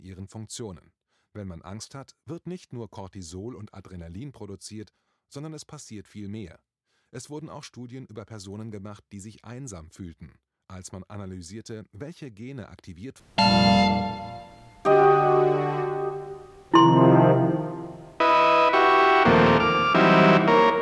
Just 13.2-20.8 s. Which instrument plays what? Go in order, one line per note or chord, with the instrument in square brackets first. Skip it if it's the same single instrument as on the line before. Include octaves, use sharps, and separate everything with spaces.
[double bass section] F1 A#2 [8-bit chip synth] G3 [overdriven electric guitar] F5 [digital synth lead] A5
[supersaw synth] D3 F#4 [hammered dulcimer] G4 D#5
[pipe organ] C3 D#3 F3 [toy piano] E4 C6
[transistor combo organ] E4 B4 D#5
E4 F#4 G4 C#6
D#2 A#2 F3 A3 A#3 C4
D6 F6
E3 F#3 G3 C4 D#4 E4
A#3 A#4 C#5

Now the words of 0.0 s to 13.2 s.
ihren Funktionen. Wenn man Angst hat, wird nicht nur Cortisol und Adrenalin produziert, sondern es passiert viel mehr. Es wurden auch Studien über Personen gemacht, die sich einsam fühlten. Als man analysierte, welche Gene aktiviert